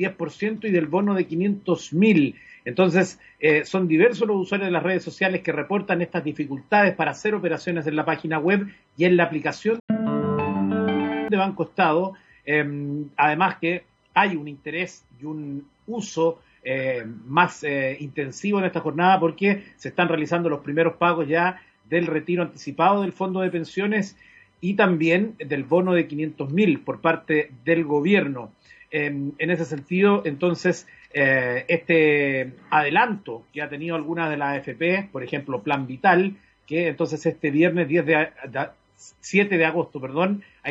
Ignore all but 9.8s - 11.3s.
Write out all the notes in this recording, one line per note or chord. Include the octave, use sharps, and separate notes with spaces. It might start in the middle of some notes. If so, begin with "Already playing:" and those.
A3
D3
G2
G2 A5
G2
A3
D4 G5
A3 A5
G5